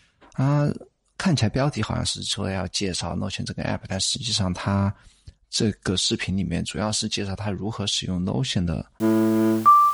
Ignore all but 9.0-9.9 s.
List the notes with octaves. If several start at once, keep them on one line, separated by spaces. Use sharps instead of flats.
A2
D6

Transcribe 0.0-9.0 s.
啊，看起来标题好像是说要介绍 Notion 这个 app，但实际上他 这个视频里面主要是介绍他如何使用 Notion 的。